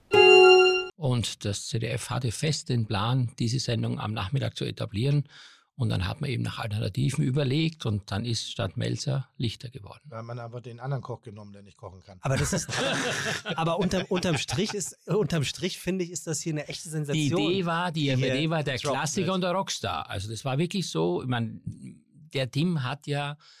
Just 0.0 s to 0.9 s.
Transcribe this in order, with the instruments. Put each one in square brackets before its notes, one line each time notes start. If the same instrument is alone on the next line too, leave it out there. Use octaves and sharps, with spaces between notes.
[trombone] F#4 [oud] G#4 [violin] F6